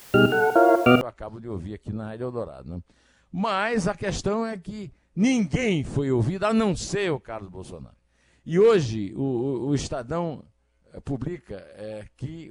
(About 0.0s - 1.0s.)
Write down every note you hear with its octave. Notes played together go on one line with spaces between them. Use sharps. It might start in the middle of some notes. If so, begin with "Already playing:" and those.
B2 G3 D#4 G4 G#4 F6
A4 F#5
E4 F4 A#4 C#5 F5
B2 B3 F#4 D#5 D6 F6